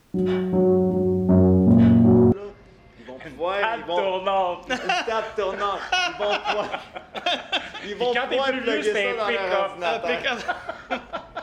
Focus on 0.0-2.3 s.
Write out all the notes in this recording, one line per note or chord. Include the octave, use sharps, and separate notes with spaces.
F#3
F#3
F#3
F#2
A#2
F#3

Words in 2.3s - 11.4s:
là, ils vont pouvoir... ils Table vont, tournante. une table tournante. Ils vont pouvoir... Ils vont quand t'es pouvoir plus vieux, ça un dans leur ordinateur.